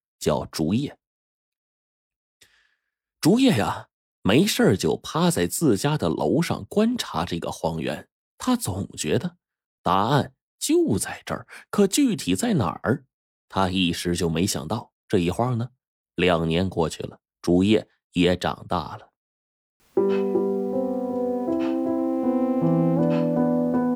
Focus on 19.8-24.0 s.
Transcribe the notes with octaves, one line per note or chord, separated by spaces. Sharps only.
G3 B3
G3
C4
B4
C4 E4
E4
B3
E3
B3 D4
B3
B3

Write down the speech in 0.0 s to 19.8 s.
叫竹叶。竹叶呀，没事就趴在自家的楼上观察这个荒原。他总觉得答案就在这儿，可具体在哪儿，他一时就没想到。这一晃呢。两年过去了，竹叶也长大了。